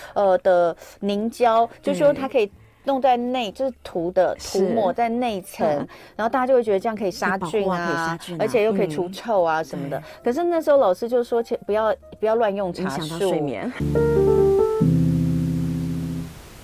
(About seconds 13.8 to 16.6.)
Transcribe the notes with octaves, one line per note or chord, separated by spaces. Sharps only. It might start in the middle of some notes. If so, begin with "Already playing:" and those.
Already playing: D2 D3 F3 A3
A#4
G4
A4
G4
A4
E2 C3 E3